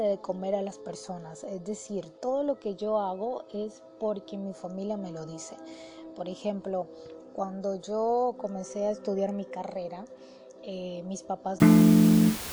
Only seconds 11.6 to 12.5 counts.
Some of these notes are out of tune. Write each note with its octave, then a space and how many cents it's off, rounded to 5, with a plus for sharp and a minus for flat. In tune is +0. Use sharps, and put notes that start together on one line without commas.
F3 -35 A3 -5 D4 +25